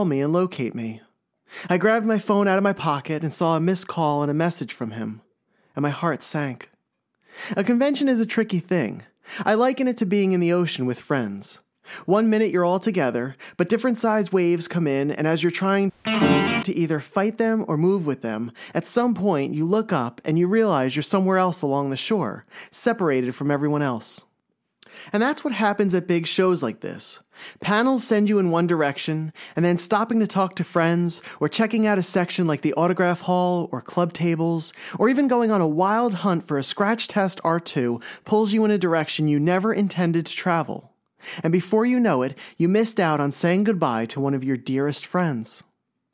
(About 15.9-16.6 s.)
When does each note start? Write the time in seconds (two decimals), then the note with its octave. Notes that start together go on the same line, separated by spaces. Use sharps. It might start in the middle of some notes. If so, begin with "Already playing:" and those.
16.07 A3
16.14 G#3
16.21 F#2 D3 F3 G3
16.47 A#3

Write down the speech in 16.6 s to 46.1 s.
to either fight them or move with them, at some point you look up and you realize you're somewhere else along the shore, separated from everyone else. And that's what happens at big shows like this. Panels send you in one direction, and then stopping to talk to friends, or checking out a section like the autograph hall or club tables, or even going on a wild hunt for a scratch test R2 pulls you in a direction you never intended to travel. And before you know it, you missed out on saying goodbye to one of your dearest friends.